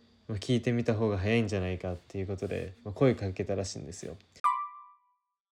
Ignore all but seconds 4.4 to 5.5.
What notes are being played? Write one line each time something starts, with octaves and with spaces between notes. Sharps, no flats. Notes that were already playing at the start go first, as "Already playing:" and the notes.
B5 C6 D6